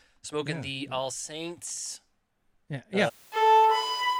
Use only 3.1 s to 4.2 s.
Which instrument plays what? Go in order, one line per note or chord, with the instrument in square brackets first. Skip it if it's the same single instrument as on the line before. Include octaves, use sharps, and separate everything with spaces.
[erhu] A4
B5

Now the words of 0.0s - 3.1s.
Smoking the All Saints. Yeah, yeah.